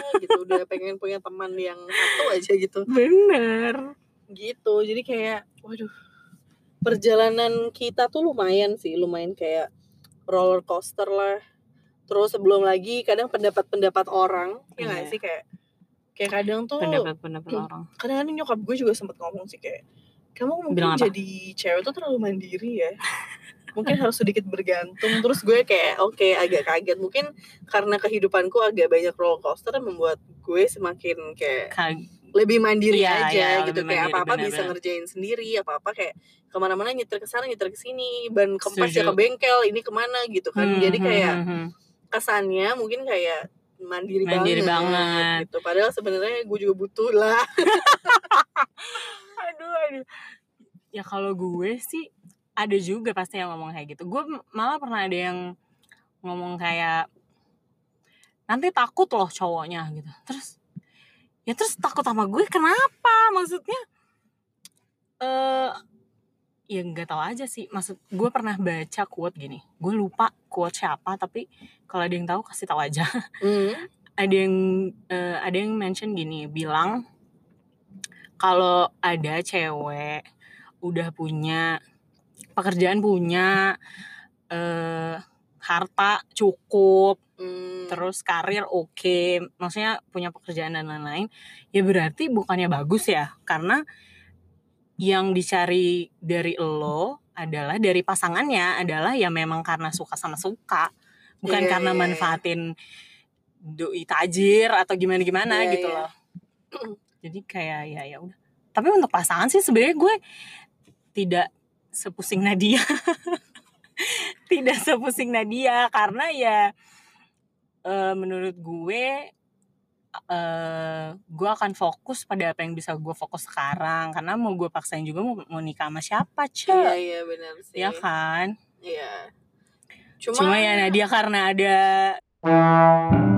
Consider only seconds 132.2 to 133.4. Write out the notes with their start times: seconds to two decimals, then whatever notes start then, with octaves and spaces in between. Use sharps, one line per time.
132.44 E3
133.10 A#2 G3 B3 D4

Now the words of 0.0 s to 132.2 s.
gitu, udah pengen punya teman yang satu aja gitu. bener Gitu, jadi kayak waduh perjalanan kita tuh lumayan sih, lumayan kayak roller coaster lah. Terus sebelum lagi kadang pendapat-pendapat orang, ya nggak Iya. sih kayak kayak kadang tuh pendapat-pendapat Hmm. orang. kadang-kadang nyokap gue juga sempet ngomong sih kayak kamu mungkin Bilang apa? jadi cewek tuh terlalu mandiri ya. Mungkin harus sedikit bergantung. Terus gue kayak oke agak kaget. Mungkin karena kehidupanku agak banyak roller coaster membuat gue semakin kayak Kag- lebih mandiri Iya, aja iya, gitu. kayak mandiri, apa apa bisa ngerjain sendiri apa apa kayak ke mana-mana nyetir ke sana nyetir ke sini ban kempes ya ke bengkel ini ke mana gitu kan. Hmm, jadi hmm, kayak hmm, hmm. kesannya mungkin kayak mandiri, Mandiri banget, banget. gitu. Padahal sebenarnya gue juga butuh lah. Aduh aduh. Ya kalau gue sih ada juga pasti yang ngomong kayak gitu. Gue malah pernah ada yang ngomong kayak nanti takut loh cowoknya gitu. Terus ya terus takut sama gue kenapa? Maksudnya eh ya nggak tahu aja sih maksud gue pernah baca quote gini gue lupa quote siapa tapi kalau ada yang tahu kasih tahu aja Hmm. ada yang eh, ada yang mention gini bilang kalau ada cewek udah punya pekerjaan punya eh harta cukup Hmm. terus karir oke maksudnya punya pekerjaan dan lain-lain ya berarti bukannya bagus ya karena yang dicari dari lo adalah dari pasangannya adalah ya memang karena suka sama suka bukan Iya, karena iya, iya. manfaatin doi tajir atau gimana gimana Iya, gitu iya. loh jadi kayak ya ya udah tapi untuk pasangan sih sebenarnya gue tidak sepusing Nadia tidak sepusing Nadia karena ya eh, menurut gue eh gue akan fokus pada apa yang bisa gue fokus sekarang karena mau gue paksain juga mau, mau nikah sama siapa Iya cek iya benar sih. ya kan Iya. Cuma, cuma ya Nadia karena ada